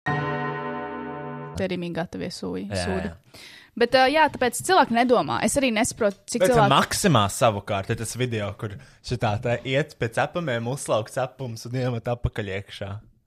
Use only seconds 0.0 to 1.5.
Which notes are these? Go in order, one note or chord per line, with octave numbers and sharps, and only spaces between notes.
E2 D3 A#6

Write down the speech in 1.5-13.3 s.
Tie arī bija gatavi sūdi. Bet, uh, jā, tāpēc cilvēki nedomā. Es arī nesaprotu, cik Bet cilvēki. maksimā savukārt ir tas video, kur šitā tā iet pēc cepamiem, uzslaukt cepums un iemet apakaļ iekšā.